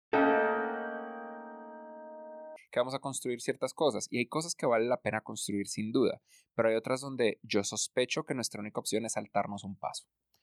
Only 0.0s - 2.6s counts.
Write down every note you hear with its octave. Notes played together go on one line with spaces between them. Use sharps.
A3 A#3 C#4 D#4 A4 F#5 G5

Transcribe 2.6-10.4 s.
que vamos a construir ciertas cosas y hay cosas que vale la pena construir sin duda, pero hay otras donde yo sospecho que nuestra única opción es saltarnos un paso.